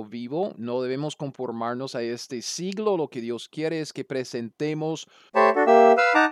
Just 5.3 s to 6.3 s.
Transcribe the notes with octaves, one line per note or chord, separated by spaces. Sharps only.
A3 G4 C5 C#5 A5 B5
D4 F#4 A4
A#3 G4 E5 E6
B4 F5 B5 E6
D#4 F#5 A5 A#5 D6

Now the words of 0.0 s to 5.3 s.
vivo. No debemos conformarnos a este siglo. Lo que Dios quiere es que presentemos